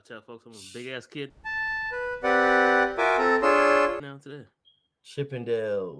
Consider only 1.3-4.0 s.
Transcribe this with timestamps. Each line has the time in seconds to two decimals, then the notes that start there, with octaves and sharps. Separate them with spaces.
1.45 A5
1.92 B4
2.23 C4 G4 B4 D5 F#5
2.98 F4 F#4 A#4 E5 G#5 D6
3.18 C4 A4 A#5
3.42 D4 F4 G#4 C#5 C6 E6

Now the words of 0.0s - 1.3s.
tell folks I'm a big ass kid